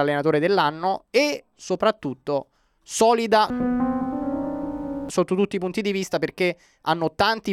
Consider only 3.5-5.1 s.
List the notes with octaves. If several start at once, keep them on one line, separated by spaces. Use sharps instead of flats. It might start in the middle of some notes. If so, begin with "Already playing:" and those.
Already playing: B3
B3
C4
C4
D4
C#4
D#4
D4
D4
C#4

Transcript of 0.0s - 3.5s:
allenatore dell'anno e soprattutto solida